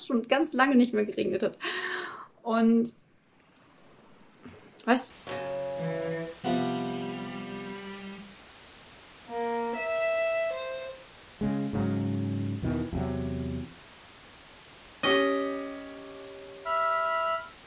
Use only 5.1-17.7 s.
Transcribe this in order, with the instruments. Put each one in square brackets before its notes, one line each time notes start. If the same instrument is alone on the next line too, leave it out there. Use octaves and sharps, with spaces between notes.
[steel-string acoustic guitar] F#2 A#2 C#3
[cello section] E3
[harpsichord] C3 F3 B3 [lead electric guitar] G3
[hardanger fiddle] A#3
E5
C5
[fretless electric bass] C#3 G#3
G#2 C#3 F#3
E2 B2 D#3 E3
E2 C3 F#3
[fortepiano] C#4 G4 [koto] D#5
[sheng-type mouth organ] E5 B5 F6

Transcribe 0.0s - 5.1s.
schon ganz lange nicht mehr geregnet hat. Und weißt